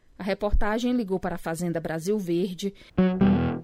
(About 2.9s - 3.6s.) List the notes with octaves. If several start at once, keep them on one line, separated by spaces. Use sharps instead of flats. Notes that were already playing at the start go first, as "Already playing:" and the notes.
F#3
E2 B2 G3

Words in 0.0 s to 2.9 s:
A reportagem ligou para a Fazenda Brasil Verde